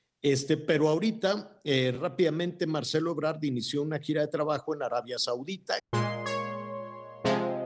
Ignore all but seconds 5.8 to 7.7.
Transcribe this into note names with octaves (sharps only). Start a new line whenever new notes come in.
A#2 G#3 C6
C#5
C3 F3 G#3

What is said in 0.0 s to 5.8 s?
Este, pero ahorita, eh, rápidamente, Marcelo Ebrard inició una gira de trabajo en Arabia Saudita,